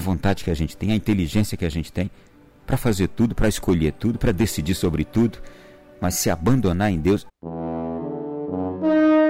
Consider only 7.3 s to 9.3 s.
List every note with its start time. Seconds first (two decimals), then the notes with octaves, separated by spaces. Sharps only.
7.43 E2
8.00 D3
8.48 F#2
8.82 D#4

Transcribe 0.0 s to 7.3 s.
vontade que a gente tem, a inteligência que a gente tem, para fazer tudo, para escolher tudo, para decidir sobre tudo. Mas se abandonar em Deus